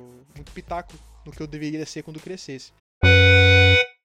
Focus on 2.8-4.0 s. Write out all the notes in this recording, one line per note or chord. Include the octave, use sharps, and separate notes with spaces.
F#2 B4 F#5